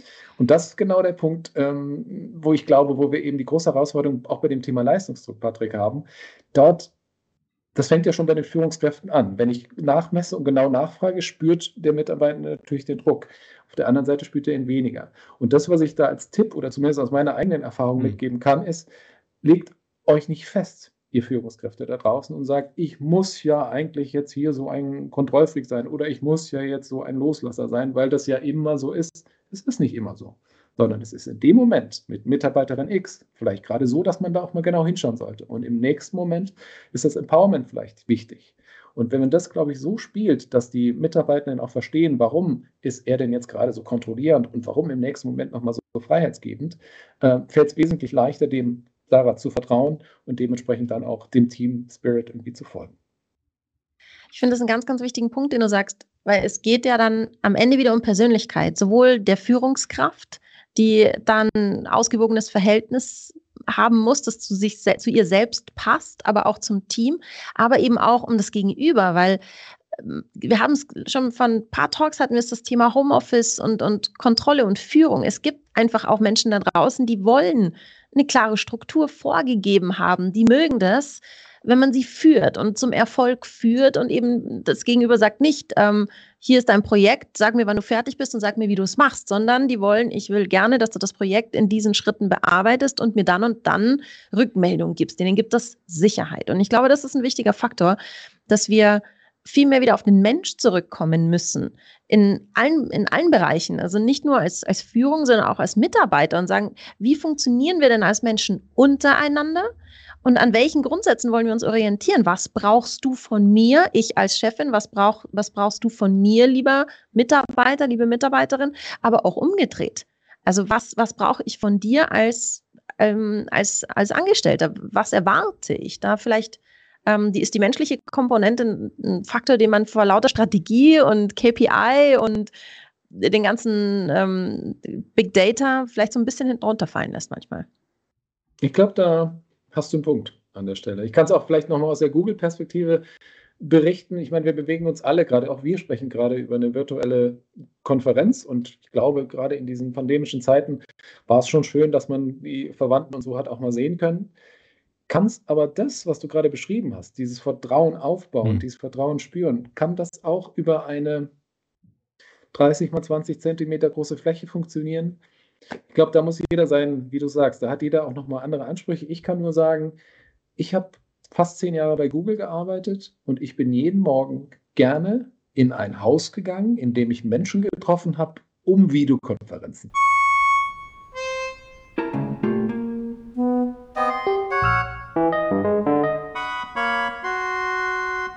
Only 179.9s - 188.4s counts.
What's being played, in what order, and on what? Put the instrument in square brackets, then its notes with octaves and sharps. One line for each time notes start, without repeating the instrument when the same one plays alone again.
[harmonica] C#6
C5
[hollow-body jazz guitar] E4 A#4 A5 A#5
D2 G#2 C#3
A#2 A3 A#3 F4 G4
A#3
[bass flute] B3
[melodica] B3 C4 D#5
C6
[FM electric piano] G4
[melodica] C#5 F#5
[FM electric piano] A#1 E6 F6
[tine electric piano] E3
D#5
G2
G#3
D3
D#5
[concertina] F#5 B5 C#6 D#6
A#3 C#5 B5 C#6
F#4 C6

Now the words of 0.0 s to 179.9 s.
Und das ist genau der Punkt, ähm, wo ich glaube, wo wir eben die große Herausforderung auch bei dem Thema Leistungsdruck, Patrick, haben. Dort das fängt ja schon bei den Führungskräften an. Wenn ich nachmesse und genau nachfrage, spürt der Mitarbeiter natürlich den Druck. Auf der anderen Seite spürt er ihn weniger. Und das, was ich da als Tipp oder zumindest aus meiner eigenen Erfahrung mhm. mitgeben kann, ist, legt euch nicht fest, ihr Führungskräfte da draußen, und sagt, ich muss ja eigentlich jetzt hier so ein Kontrollfreak sein oder ich muss ja jetzt so ein Loslasser sein, weil das ja immer so ist. Es ist nicht immer so sondern es ist in dem Moment mit Mitarbeiterin X vielleicht gerade so, dass man da auch mal genau hinschauen sollte. Und im nächsten Moment ist das Empowerment vielleicht wichtig. Und wenn man das, glaube ich, so spielt, dass die Mitarbeitenden auch verstehen, warum ist er denn jetzt gerade so kontrollierend und warum im nächsten Moment nochmal so freiheitsgebend, äh, fällt es wesentlich leichter, dem Sarah zu vertrauen und dementsprechend dann auch dem Team Spirit irgendwie zu folgen. Ich finde das einen ganz, ganz wichtigen Punkt, den du sagst, weil es geht ja dann am Ende wieder um Persönlichkeit, sowohl der Führungskraft, die dann ein ausgewogenes Verhältnis haben muss, das zu sich, zu ihr selbst passt, aber auch zum Team, aber eben auch um das Gegenüber, weil ähm, wir haben es schon von ein paar Talks hatten wir das Thema Homeoffice und, und Kontrolle und Führung. Es gibt einfach auch Menschen da draußen, die wollen eine klare Struktur vorgegeben haben. Die mögen das, wenn man sie führt und zum Erfolg führt und eben das Gegenüber sagt nicht, ähm, hier ist dein Projekt, sag mir, wann du fertig bist und sag mir, wie du es machst, sondern die wollen, ich will gerne, dass du das Projekt in diesen Schritten bearbeitest und mir dann und dann Rückmeldung gibst. Denen gibt das Sicherheit. Und ich glaube, das ist ein wichtiger Faktor, dass wir viel mehr wieder auf den Mensch zurückkommen müssen. In allen, in allen Bereichen. Also nicht nur als, als Führung, sondern auch als Mitarbeiter und sagen, wie funktionieren wir denn als Menschen untereinander? Und an welchen Grundsätzen wollen wir uns orientieren? Was brauchst du von mir, ich als Chefin? Was, brauch, was brauchst du von mir, lieber Mitarbeiter, liebe Mitarbeiterin? Aber auch umgedreht. Also was, was brauche ich von dir als, ähm, als, als Angestellter? Was erwarte ich? Da vielleicht ähm, die ist die menschliche Komponente ein, Faktor, den man vor lauter Strategie und KPI und den ganzen ähm, Big Data vielleicht so ein bisschen hinten runterfallen lässt manchmal. Ich glaube, da hast du einen Punkt an der Stelle. Ich kann es auch vielleicht nochmal aus der Google-Perspektive berichten. Ich meine, wir bewegen uns alle gerade, auch wir sprechen gerade über eine virtuelle Konferenz und ich glaube, gerade in diesen pandemischen Zeiten war es schon schön, dass man die Verwandten und so hat auch mal sehen können kannst aber das, was du gerade beschrieben hast, dieses Vertrauen aufbauen, mhm. dieses Vertrauen spüren, kann das auch über eine 30 mal 20 Zentimeter große Fläche funktionieren? Ich glaube, da muss jeder sein, wie du sagst, da hat jeder auch nochmal andere Ansprüche. Ich kann nur sagen, ich habe fast zehn Jahre bei Google gearbeitet und ich bin jeden Morgen gerne in ein Haus gegangen, in dem ich Menschen getroffen habe, um Videokonferenzen